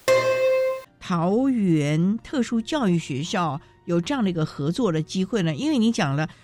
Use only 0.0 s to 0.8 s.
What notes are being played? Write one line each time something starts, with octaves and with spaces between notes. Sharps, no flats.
C5